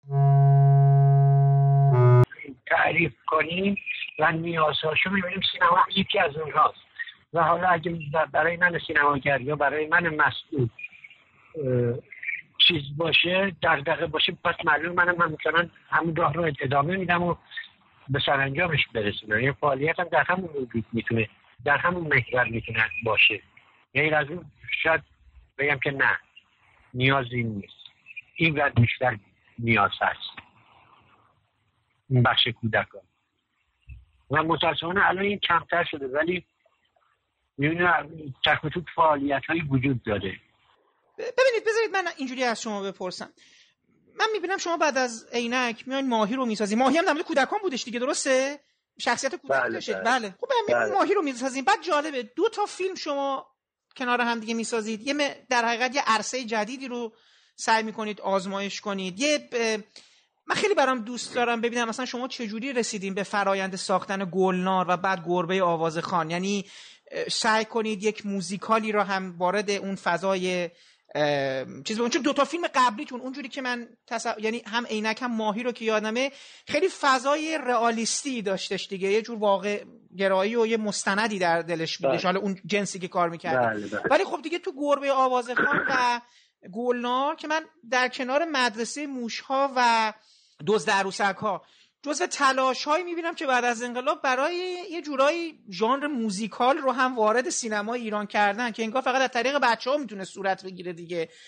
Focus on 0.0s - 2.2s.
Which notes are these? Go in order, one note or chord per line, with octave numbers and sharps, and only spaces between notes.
C#3
B2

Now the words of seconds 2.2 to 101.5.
تعریف کنیم و نیازهاشو می‌بینیم سینما هم یکی از اونهاست. و حالا اگه برای من سینماگر یا برای من مسئول چیز باشه دغدغه باشه پس معلوم منم همچنان همون راه رو ادامه میدم و به سرانجامش برسونم. یه فعالیت هم در همون وجود می‌تونه در همون محور می‌تونه باشه. غیر از اون شاید بگم که نه نیازی نیست. این بیشتر نیاز هست. این بخش کودکان. و متاسفانه الان این کمتر شده ولی می‌بینم تک و توک فعالیت هایی وجود داره. ببینید بذارید من اینجوری از شما بپرسم. من می‌بینم شما بعد از عینک میان ماهی رو می‌سازی ماهی هم در کودکان بودش دیگه درسته؟ شخصیت کودک بله، داشتید. بله. بله. خب بله. ماهی رو می‌سازیم بعد جالبه دو تا فیلم شما کنار هم دیگه می‌سازید. یه در حقیقت یه عرصه جدیدی رو سعی می‌کنید آزمایش کنید. یه من خیلی برام دوست دارم ببینم مثلا شما چجوری رسیدین به فرایند ساختن گلنار و بعد گربه آواز خان. یعنی سعی کنید یک موزیکالی رو هم وارد اون فضای چیز بکنید. چون دو تا فیلم قبلیتون اونجوری که من تصور... یعنی هم عینک هم ماهی رو که یادمه خیلی فضای رئالیستی داشتش دیگه. یه جور واقع گرایی و یه مستندی در دلش بودش بله. حالا اون جنسی که کار می‌کرد بله، بله. ولی خب دیگه تو گربه آوازخان و گلنار که من در کنار مدرسه موشها و دزد عروسک ها جزو تلاش هایی می‌بینم که بعد از انقلاب برای یه جورایی ژانر موزیکال رو هم وارد سینما ایران کردن که انگار فقط از طریق بچه ها می‌تونه صورت بگیره دیگه.